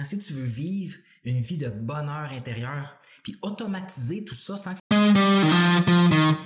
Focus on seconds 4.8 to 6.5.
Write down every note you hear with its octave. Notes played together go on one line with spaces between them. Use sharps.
G#3
G3
D#3
F3
F3
D#3